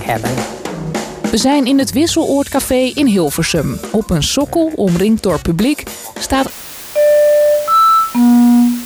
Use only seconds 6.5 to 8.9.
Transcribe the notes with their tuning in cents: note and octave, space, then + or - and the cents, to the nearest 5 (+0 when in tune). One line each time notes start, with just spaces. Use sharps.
D5 +15
E6 +5
B3 -45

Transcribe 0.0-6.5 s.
hebben. We zijn in het Wisseloordcafé in Hilversum. Op een sokkel, omringd door publiek, staat